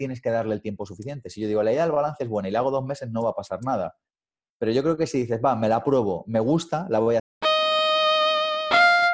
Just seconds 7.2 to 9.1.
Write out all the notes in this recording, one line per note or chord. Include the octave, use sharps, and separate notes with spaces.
D#5
F5